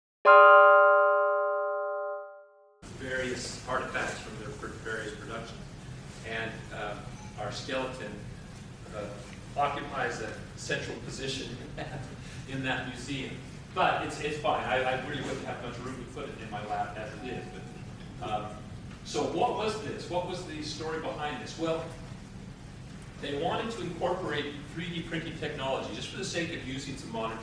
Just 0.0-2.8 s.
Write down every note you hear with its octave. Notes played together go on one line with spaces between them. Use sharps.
G#4 D5 G5 C6 D#6 F6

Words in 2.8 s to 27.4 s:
various artifacts from their various productions. And uh, our skeleton uh, occupies a central position in that museum. But it's, it's fine. I, I, really wouldn't have much room to put it in my lab as it is. But, um, so what was this? What was the story behind this? Well, they wanted to incorporate 3D printing technology just for the sake of using some modern